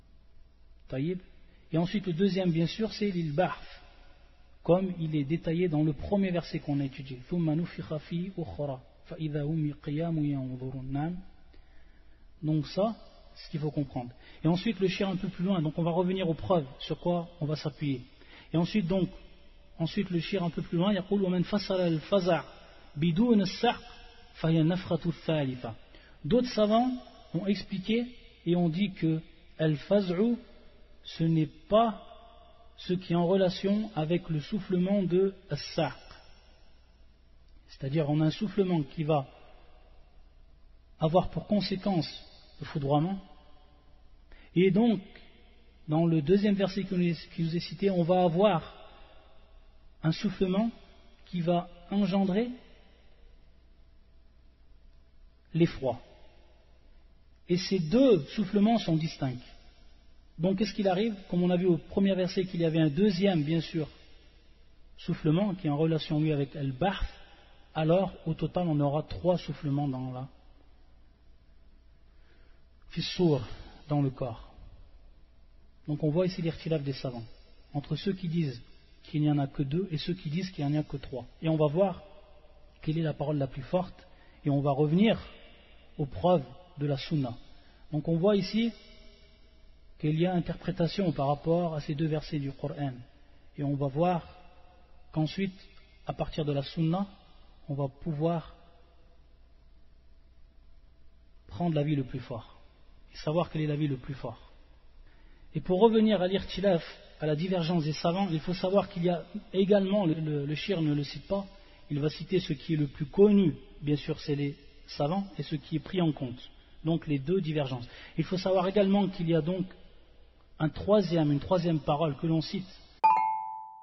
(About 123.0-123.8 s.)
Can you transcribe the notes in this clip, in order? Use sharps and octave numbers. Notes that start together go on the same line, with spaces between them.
A5
B5
G5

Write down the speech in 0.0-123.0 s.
Taïb? Et ensuite le deuxième bien sûr c'est l'ilbarf, comme il est détaillé dans le premier verset qu'on a étudié. Donc ça, c'est ce qu'il faut comprendre. Et ensuite le chien un peu plus loin, donc on va revenir aux preuves, sur quoi on va s'appuyer. Et ensuite donc, ensuite le chien un peu plus loin, D'autres savants ont expliqué et ont dit que al-faz'u ce n'est pas ce qui est en relation avec le soufflement de as c'est-à-dire on a un soufflement qui va avoir pour conséquence le foudroiement. Et donc, dans le deuxième verset qui nous est cité, on va avoir un soufflement qui va engendrer l'effroi. Et ces deux soufflements sont distincts. Donc, qu'est-ce qu'il arrive Comme on a vu au premier verset qu'il y avait un deuxième, bien sûr, soufflement qui est en relation, lui, avec al-barf, alors au total on aura trois soufflements dans la fissour, dans le corps. Donc on voit ici l'irtilaf des savants, entre ceux qui disent qu'il n'y en a que deux et ceux qui disent qu'il n'y en a que trois. Et on va voir quelle est la parole la plus forte et on va revenir aux preuves de la sunna. Donc on voit ici qu'il y a interprétation par rapport à ces deux versets du Coran. Et on va voir qu'ensuite, à partir de la sunna, on va pouvoir prendre l'avis le plus fort et savoir quel est l'avis le plus fort. Et pour revenir à l'irtilaf, à la divergence des savants, il faut savoir qu'il y a également, le, le, shir ne le cite pas, il va citer ce qui est le plus connu, bien sûr c'est les savants, et ce qui est pris en compte. Donc les deux divergences. Il faut savoir également qu'il y a donc un troisième, une troisième parole que l'on cite